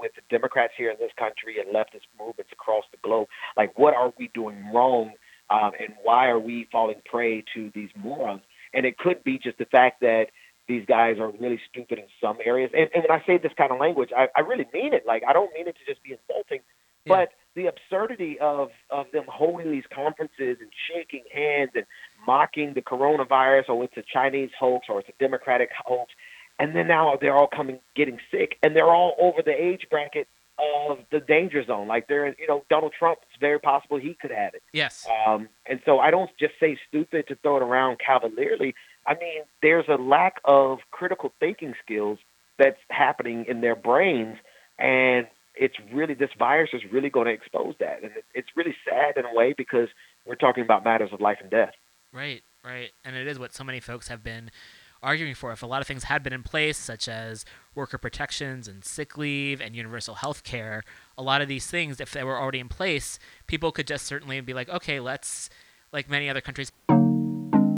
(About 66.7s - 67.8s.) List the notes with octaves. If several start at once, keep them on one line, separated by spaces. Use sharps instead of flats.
D3 F#3 A#3 D#4
D#3 G#3 C4 D4